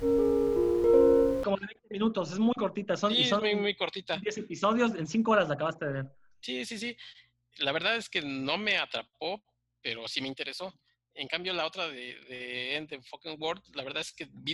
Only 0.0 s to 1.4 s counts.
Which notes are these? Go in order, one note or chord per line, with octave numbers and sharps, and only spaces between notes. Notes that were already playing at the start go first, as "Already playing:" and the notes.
Already playing: C#4 A#4
G#4
F4
A#4
C#4 C5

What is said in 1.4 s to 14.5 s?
como 20 minutos, es muy cortita. Son, sí, son muy, muy cortita. 10 episodios, en 5 horas la acabaste de ver. Sí, sí, sí. La verdad es que no me atrapó, pero sí me interesó. En cambio, la otra de, de End Fucking World, la verdad es que vi